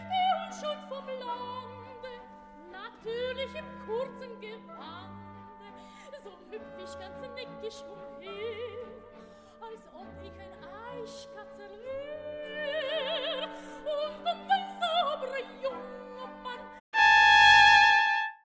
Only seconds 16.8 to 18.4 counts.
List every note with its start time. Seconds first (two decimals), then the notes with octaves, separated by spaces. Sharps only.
16.95 G#5 A5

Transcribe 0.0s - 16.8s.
Unschuld vom Lande, natürlich im kurzen Gewande, so hüpf ich ganz neckisch umher, als ob ich ein Eichkatzel wär. Und um den sauberen jungen Mann,